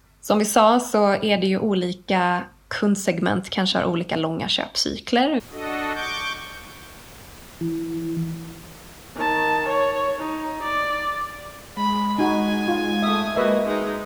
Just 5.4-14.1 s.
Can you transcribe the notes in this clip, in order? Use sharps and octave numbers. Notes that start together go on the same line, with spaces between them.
D4 F#4 A4 D#5
C#6 D6 G6
E3
D#3 A5
C#5
D#4
D5
G#3 B5
D#4 F#4 G#5
F4
A3 E5 D#6
A#3 F#4 B4 D#5 E5
G#3 D#4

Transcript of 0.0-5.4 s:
Som vi sa så är det ju olika kundsegment kanske har olika långa köpcykler.